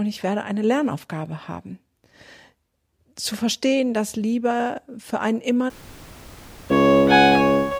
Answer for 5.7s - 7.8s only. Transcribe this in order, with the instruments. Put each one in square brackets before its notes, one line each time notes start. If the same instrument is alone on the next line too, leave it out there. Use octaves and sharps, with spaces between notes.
[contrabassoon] C#2 [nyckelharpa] C#5
[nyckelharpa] F#5 G#5
C#5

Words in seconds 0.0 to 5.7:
und ich werde eine Lernaufgabe haben. Zu verstehen, dass Liebe für einen immer